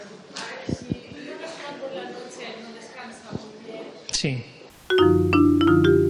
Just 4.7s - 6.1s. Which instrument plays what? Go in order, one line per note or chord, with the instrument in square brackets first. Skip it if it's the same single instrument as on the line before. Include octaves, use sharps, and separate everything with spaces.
[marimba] F#4
F#2 D3 F3 D#4 F4
D4 E4
E4
F#2 D3 F3 D#4 F4
F4 G4